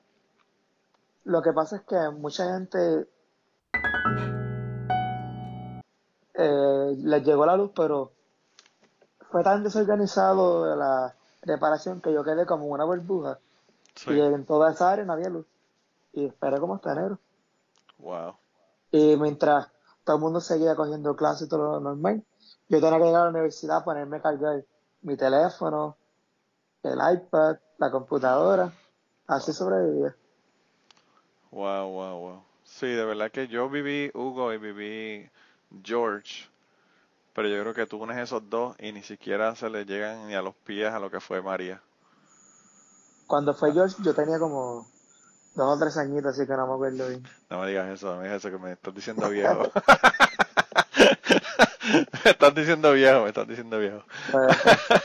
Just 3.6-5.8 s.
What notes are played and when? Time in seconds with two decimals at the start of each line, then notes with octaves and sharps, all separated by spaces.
3.74 B6
3.84 G#6
3.94 F#6
4.05 B1 B2 G#3 E6
4.90 F#5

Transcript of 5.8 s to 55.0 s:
eh, les llegó la luz, pero fue tan desorganizado la reparación que yo quedé como una burbuja. Sí. Y en toda esa área no había luz. Y esperé como hasta enero. Wow. Y mientras todo el mundo seguía cogiendo clases y todo lo normal, yo tenía que llegar a la universidad, ponerme a cargar mi teléfono, el iPad, la computadora. Así sobrevivía. Wow, wow, wow. Sí, de verdad que yo viví Hugo y viví George, pero yo creo que tú unes esos dos y ni siquiera se le llegan ni a los pies a lo que fue María. Cuando fue George, yo tenía como dos o tres añitos, así que no me acuerdo bien. No me digas eso, no me digas eso que me estás diciendo viejo. me estás diciendo viejo, me estás diciendo viejo.